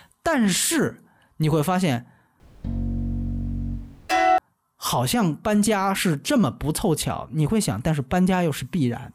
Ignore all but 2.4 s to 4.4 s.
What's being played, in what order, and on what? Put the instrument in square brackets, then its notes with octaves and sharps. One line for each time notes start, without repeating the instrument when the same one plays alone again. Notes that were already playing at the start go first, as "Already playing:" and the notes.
[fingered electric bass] F#1
[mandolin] E4 F#4 E5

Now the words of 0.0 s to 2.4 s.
但是你会发现，